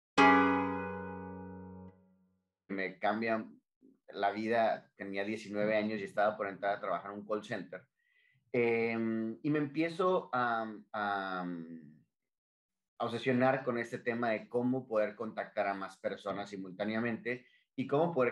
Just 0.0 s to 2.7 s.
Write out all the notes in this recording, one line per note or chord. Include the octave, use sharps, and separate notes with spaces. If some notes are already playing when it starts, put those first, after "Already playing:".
F#2 C#4 G4 G#4 B4